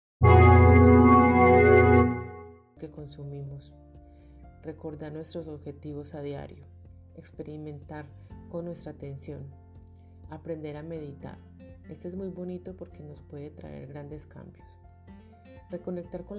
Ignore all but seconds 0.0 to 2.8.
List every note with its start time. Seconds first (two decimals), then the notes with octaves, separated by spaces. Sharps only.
0.21 F2 A#2 B3 F#4 G#4 C7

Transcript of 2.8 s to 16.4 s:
que consumimos. Recordar nuestros objetivos a diario. Experimentar con nuestra atención. Aprender a meditar. Este es muy bonito porque nos puede traer grandes cambios. Reconectar con